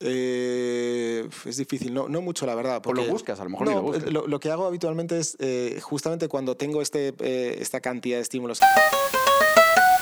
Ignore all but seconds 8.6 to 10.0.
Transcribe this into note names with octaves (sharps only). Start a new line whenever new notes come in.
G5
D#5
C#5
C5
C#5
D#5
E5
F#5